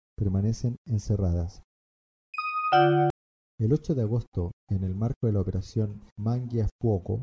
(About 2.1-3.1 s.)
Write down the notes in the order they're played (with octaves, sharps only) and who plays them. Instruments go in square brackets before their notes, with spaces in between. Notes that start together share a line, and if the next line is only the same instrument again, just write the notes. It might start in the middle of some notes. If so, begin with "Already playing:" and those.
[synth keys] D#6 D#7
[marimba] D3 F4 G6 [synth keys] D5 F#5